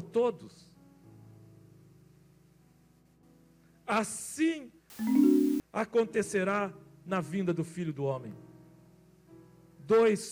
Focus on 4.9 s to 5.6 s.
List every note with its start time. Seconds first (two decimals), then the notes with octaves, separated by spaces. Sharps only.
4.99 A3
5.07 C4
5.15 D4
5.24 F#4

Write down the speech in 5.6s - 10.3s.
acontecerá na vinda do filho do homem. Dois